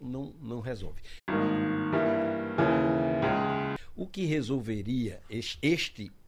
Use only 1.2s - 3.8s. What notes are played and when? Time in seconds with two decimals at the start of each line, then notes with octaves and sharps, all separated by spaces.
1.28 G#1 G2 D#3 A#3 D#4
1.93 G2 E3 G3 A#3 E4
2.58 D#2 C#3 E3 A#3
3.22 C#2 C#3 G#3